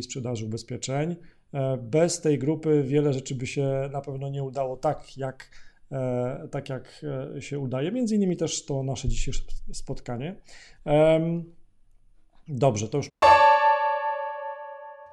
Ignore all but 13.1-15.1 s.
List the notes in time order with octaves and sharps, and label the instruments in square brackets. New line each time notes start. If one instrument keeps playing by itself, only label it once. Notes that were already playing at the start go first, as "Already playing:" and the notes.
[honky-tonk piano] C#5 D5 A5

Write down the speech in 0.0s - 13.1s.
i Sprzedaży Ubezpieczeń. Bez tej grupy wiele rzeczy by się na pewno nie udało tak, jak E, tak jak e, się udaje. Między innymi też to nasze dzisiejsze spotkanie. Dobrze, to już